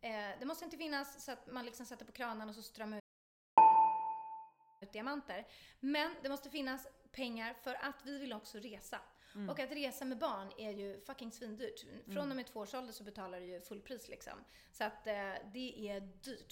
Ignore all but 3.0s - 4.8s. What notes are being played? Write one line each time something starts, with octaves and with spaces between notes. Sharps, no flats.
A5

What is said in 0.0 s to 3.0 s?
Eh, det måste inte finnas så att man liksom sätter på kranen och så strömmar